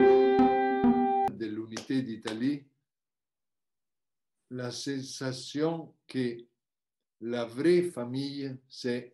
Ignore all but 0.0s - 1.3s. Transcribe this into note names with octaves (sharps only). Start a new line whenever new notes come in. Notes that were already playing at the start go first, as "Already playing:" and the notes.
Already playing: C4 G4
C4
B3